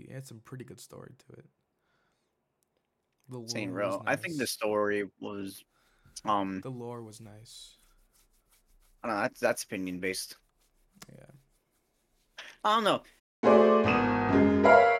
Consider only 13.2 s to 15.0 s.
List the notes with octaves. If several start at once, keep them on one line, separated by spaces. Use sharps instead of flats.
A3 F#4 G#4 C5 D5
G#1 E2 D#6 E7
F#2 G#3
A#4 B4 C#5 E5 F5 B5